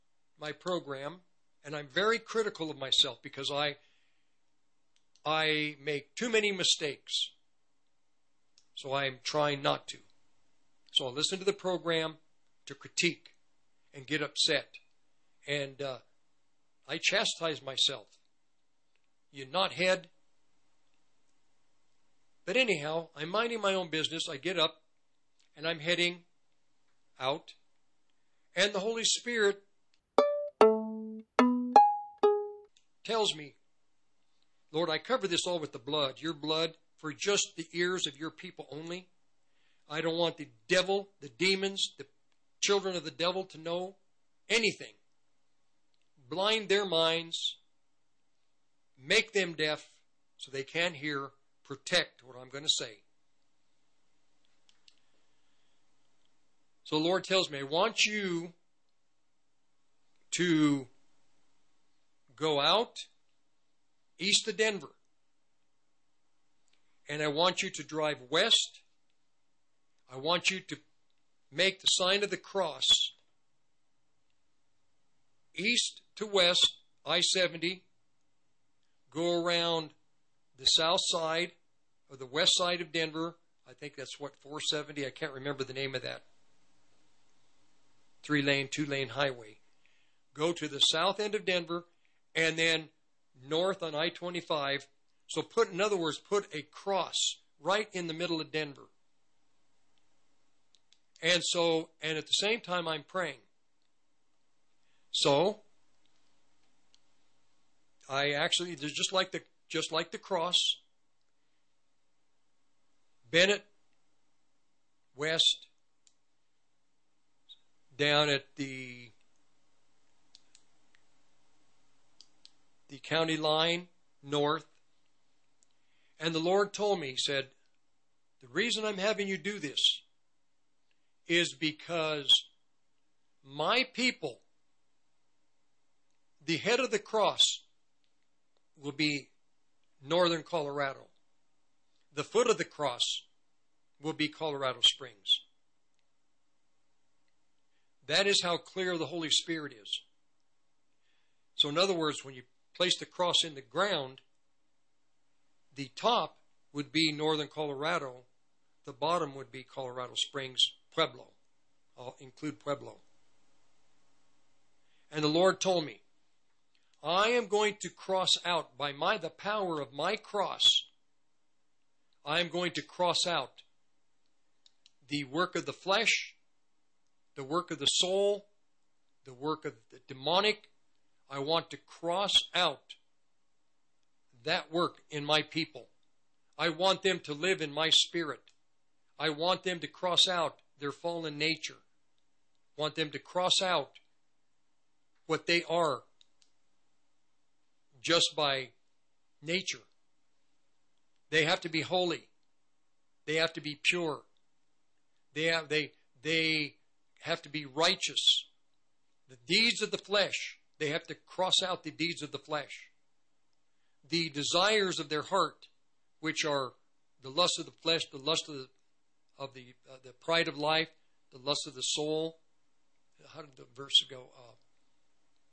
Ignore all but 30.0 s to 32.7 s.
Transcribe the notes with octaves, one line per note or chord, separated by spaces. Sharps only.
D5
A3
B3
G#5
G#4